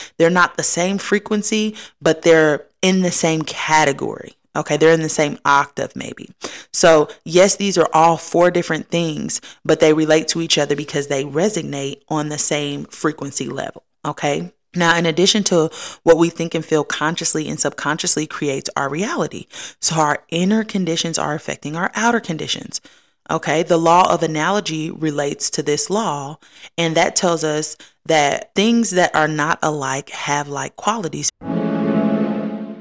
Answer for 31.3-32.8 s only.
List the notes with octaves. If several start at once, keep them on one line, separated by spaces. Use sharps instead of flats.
E3 F3 G#3 A3 C#4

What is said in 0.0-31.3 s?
They're not the same frequency, but they're in the same category. Okay, they're in the same octave, maybe. So, yes, these are all four different things, but they relate to each other because they resonate on the same frequency level. Okay. Now, in addition to what we think and feel consciously and subconsciously creates our reality. So, our inner conditions are affecting our outer conditions. Okay, the law of analogy relates to this law, and that tells us that things that are not alike have like qualities.